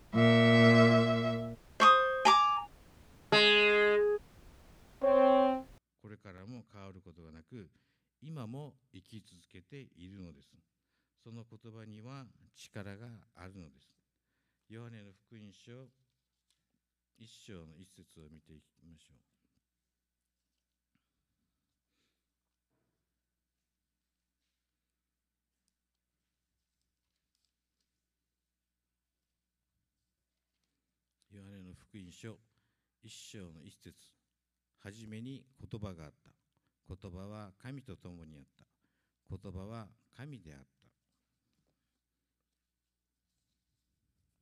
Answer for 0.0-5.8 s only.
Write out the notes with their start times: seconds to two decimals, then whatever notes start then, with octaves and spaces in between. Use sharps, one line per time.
0.14 A#2 E5
1.80 C5 C#6 D#6
2.25 G#5 A#5 D6
3.32 G#3
5.03 C4 C#5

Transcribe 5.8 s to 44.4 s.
これからも変わることがなく今も生き続けているのです。その言葉には力があるのです。ヨハネの福音書一章の一節を見ていきましょうヨハネ。の福音書一章の一節初めに言葉があった言葉は神と共にあった。言葉は神であった。